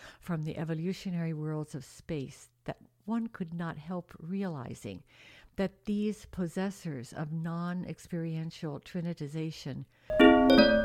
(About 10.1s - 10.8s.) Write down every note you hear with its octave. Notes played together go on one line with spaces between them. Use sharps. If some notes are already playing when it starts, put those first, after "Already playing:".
Already playing: D#5
C4 E4 G#4
C#5
A3 D5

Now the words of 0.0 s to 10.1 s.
from the evolutionary worlds of space that one could not help realizing that these possessors of non experiential trinitization